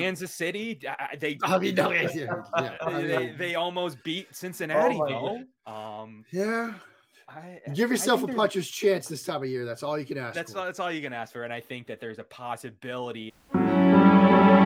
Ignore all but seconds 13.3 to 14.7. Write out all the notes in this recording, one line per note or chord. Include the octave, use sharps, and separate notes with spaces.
F#3 C#4 E4 A4
G3
G3